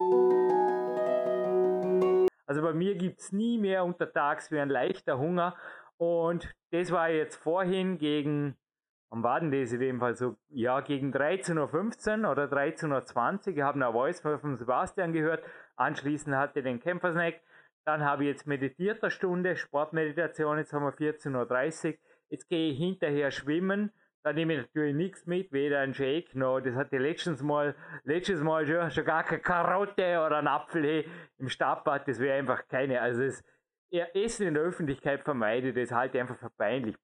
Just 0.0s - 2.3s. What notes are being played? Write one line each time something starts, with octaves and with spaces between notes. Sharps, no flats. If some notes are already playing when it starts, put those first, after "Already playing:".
Already playing: F#3 A5
B3
D#4
D#4 G#5
D#4 G#5
B3
D#5
B3 E5
F#3 D#5
F#3
D#4
F#3
F#3 C#5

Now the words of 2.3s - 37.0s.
Also bei mir gibt's nie mehr untertags wie ein leichter Hunger. Und das war jetzt vorhin gegen, wann war denn das in dem Fall so? Ja, gegen 13.15 Uhr oder 13.20 Uhr. Ich habe eine Voice von Sebastian gehört. Anschließend hatte ich den Kämpfersnack. Dann habe ich jetzt meditiert eine Stunde, Sportmeditation. Jetzt haben wir 14.30 Uhr. Jetzt gehe ich hinterher schwimmen. Da nehme ich natürlich nichts mit, weder ein Shake noch, das hatte letztens mal, letztes Mal schon, schon gar keine Karotte oder ein Apfel hey, im Stadtbad, das wäre einfach keine, also es, ja, Essen in der Öffentlichkeit vermeide, das halte ich einfach für peinlich.